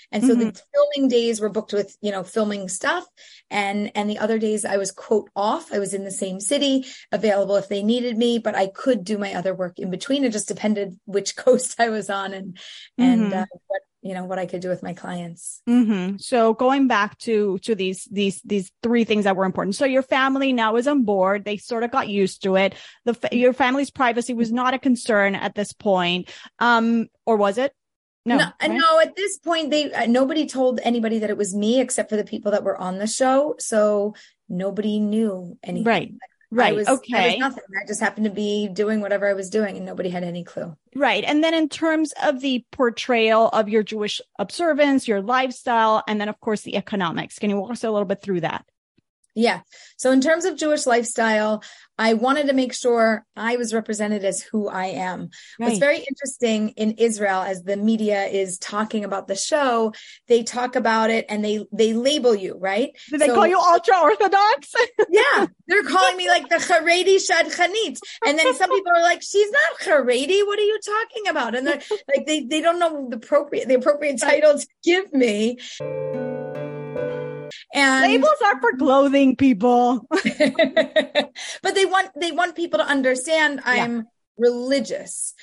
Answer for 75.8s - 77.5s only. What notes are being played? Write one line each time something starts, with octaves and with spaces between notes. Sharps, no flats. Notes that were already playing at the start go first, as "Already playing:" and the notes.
Already playing: D3 B4 C5
B3
D3
D3 B4